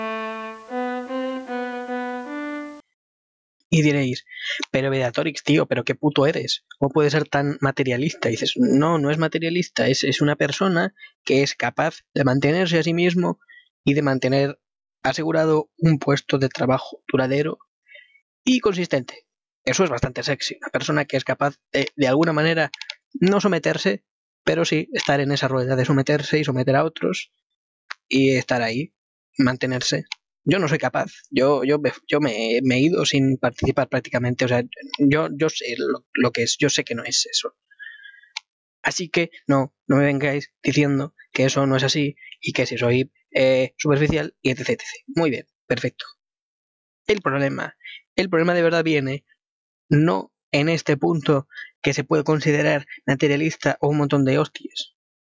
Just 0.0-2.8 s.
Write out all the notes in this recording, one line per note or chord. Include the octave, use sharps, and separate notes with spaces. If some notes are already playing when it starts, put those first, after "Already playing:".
Already playing: A3
B3
C4
B3
B3
D4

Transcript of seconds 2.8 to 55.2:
Y diréis, pero Vedatorix, tío, pero qué puto eres. ¿Cómo puedes ser tan materialista? Y dices, no, no es materialista, es, es una persona que es capaz de mantenerse a sí mismo y de mantener asegurado un puesto de trabajo duradero y consistente. Eso es bastante sexy. Una persona que es capaz de, de alguna manera, no someterse, pero sí estar en esa rueda de someterse y someter a otros y estar ahí, mantenerse. Yo no soy capaz. Yo, yo, yo me, he ido sin participar prácticamente. O sea, yo, yo sé lo, que es. Yo sé que no es eso. Así que no, no me vengáis diciendo que eso no es así y que si soy eh, superficial y etc, etc. Muy bien, perfecto. El problema, el problema de verdad viene no en este punto que se puede considerar materialista o un montón de hostias.